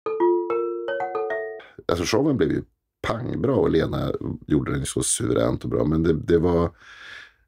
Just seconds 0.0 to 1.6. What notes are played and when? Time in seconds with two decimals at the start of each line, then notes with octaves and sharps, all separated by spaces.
0.06 A4
0.20 F4
0.50 A#4
0.88 C#5
1.00 F#5
1.15 A4
1.30 E5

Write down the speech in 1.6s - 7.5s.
Alltså showen blev ju pangbra och Lena gjorde den så suveränt och bra. Men det, det var...